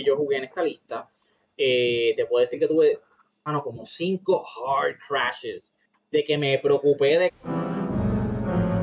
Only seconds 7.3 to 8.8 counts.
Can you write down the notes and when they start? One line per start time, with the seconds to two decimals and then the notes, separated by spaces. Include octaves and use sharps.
7.44 C#3 E3 F3 G3 B3 C4
7.89 F#1 C2 F#2 A#2 G#3 A3
8.48 G#1 A2 F3 F#3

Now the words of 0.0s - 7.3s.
yo jugué en esta lista, eh, te puedo decir que tuve, bueno, como cinco hard crashes de que me preocupé de